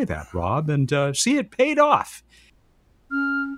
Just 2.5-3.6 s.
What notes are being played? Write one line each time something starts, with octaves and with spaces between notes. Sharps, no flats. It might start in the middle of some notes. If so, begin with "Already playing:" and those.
C#4 F6